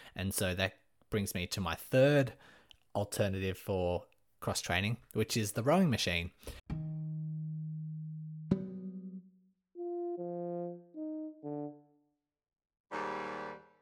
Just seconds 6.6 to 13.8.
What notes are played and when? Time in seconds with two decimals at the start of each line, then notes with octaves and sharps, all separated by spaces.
6.70 D#3
8.51 F#3 G3 B3
9.77 F4
10.18 F3
10.96 D#4
11.43 D3
12.91 D#2 G#2 G3